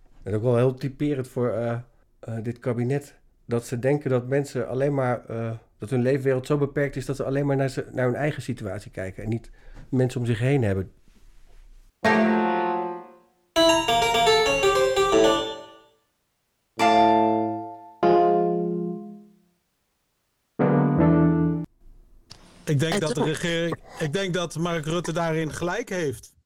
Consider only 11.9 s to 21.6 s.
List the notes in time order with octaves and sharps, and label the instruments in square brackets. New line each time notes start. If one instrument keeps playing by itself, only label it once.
[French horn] F3 [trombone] F#3 [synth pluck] A3 [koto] A#3 D#4 G4
[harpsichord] E4
A#5
A#3
A#4
A#3
A4
C#4
G4
C5
G4
A2
D4
[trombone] A2 [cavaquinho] F5 A5 D6
[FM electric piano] F3 G#3 F4
[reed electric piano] D3 F#3 G#3 A#3 B3 D4
E2 E3 D4 A4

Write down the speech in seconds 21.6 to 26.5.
Ik denk En dat de regering. Ik denk dat Mark Rutte daarin gelijk heeft.